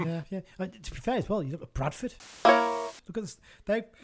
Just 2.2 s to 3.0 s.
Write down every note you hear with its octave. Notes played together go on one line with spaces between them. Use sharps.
A#3 E4 A#4 C#5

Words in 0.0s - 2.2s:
yeah, yeah. Uh, to be fair as well, you look at Bradford.